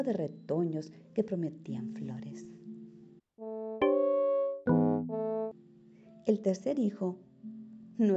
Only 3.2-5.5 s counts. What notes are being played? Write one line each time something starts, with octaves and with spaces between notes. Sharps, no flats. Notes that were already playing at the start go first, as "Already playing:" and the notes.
A3
D4 G4 C5 C#5
G#2 E3 B3
A3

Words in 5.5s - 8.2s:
El tercer hijo no